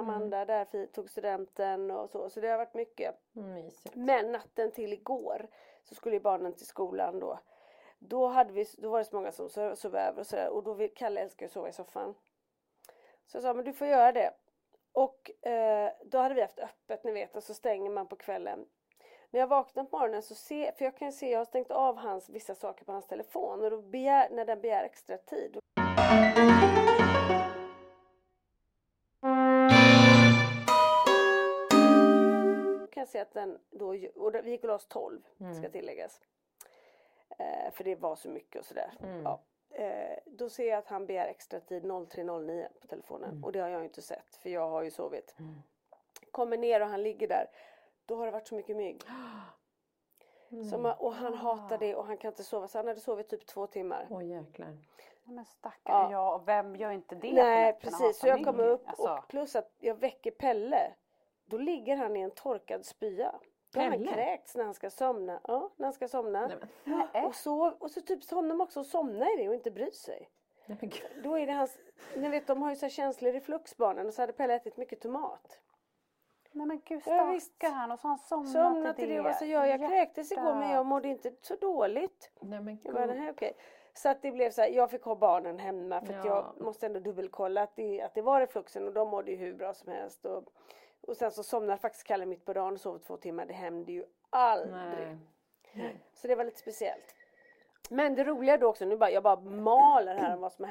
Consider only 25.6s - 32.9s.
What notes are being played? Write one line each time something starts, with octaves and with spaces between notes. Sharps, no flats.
F#2
B1
A3
B6
A#3
F#2
G4
A4
A#4
F#2
C#5
F#4
C4
A#2 B4 D5
D#5 B5
G4 C#5
A3 C#4 D4 G4 D#5